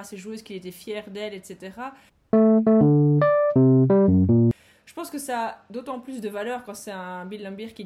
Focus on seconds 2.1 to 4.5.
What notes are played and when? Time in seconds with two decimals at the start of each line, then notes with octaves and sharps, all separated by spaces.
2.33 A3
2.67 A3
2.81 D3
3.22 D5
3.56 C3
3.90 G3
4.08 F#2
4.29 A#2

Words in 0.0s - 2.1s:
à ses joueuses qu'il était fier d'elle, etc.